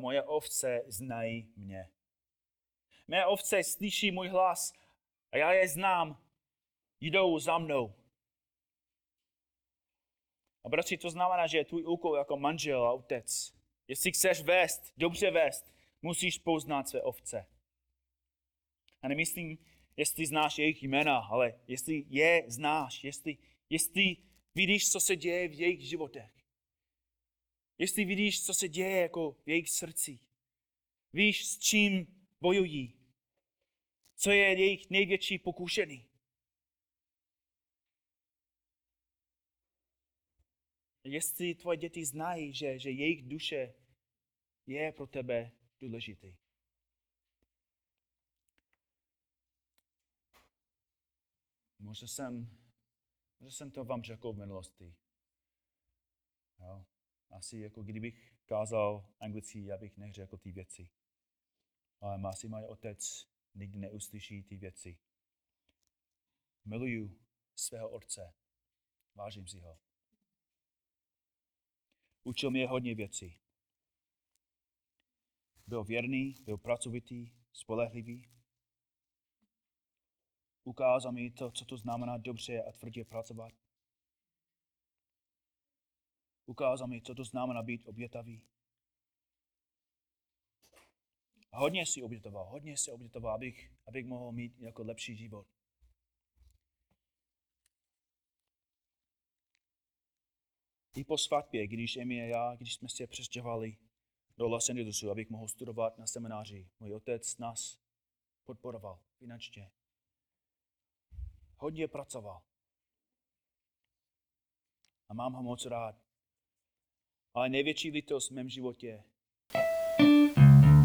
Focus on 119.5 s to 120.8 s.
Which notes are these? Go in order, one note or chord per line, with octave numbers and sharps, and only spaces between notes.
E5
D4
C#2
D2